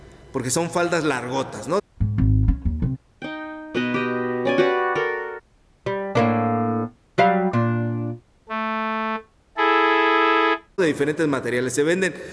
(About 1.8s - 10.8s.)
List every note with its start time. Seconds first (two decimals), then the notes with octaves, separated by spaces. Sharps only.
2.00 G#2
2.18 G#1
2.48 C#4
2.65 D#2
2.82 C3
3.22 D#4 G5
3.75 B2 B4 D#5
3.94 G4 D#5
4.45 C#4 D5 G#5
4.58 F#4 G4 B4 D5
4.95 F#4 A4 A#4
5.86 G3
6.15 A2 A#3 D4
7.18 F#3 G3 F5
7.53 A#2 D4
8.49 A3
9.57 E4 G#4 A4